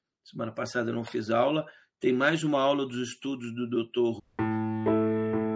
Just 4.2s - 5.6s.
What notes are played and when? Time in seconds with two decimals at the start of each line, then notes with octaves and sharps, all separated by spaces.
4.39 A2
4.86 A3 E4
5.33 A2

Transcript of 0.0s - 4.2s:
Semana passada eu não fiz aula. Tem mais uma aula dos estudos do Dr.